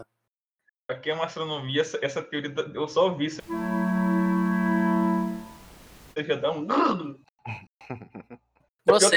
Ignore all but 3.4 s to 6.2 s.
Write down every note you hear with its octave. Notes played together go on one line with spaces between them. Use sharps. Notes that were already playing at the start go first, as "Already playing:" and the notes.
F#3 A3 E4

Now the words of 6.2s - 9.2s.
aí já dá um. Você,